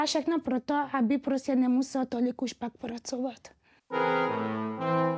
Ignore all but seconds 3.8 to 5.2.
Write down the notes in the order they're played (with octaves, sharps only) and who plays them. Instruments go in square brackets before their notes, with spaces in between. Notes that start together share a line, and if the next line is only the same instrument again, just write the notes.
[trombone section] C#3 E3 C4 G#4 A#4 B4
A2
E3 C4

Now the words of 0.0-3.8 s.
všechno pro to, aby prostě nemusel tolik už pak pracovat.